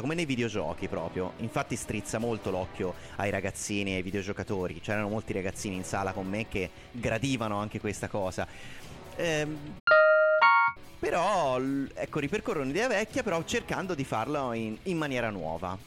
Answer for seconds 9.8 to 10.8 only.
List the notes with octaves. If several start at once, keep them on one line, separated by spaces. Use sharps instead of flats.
D#5 F6
A#5 C#6 F6 C#7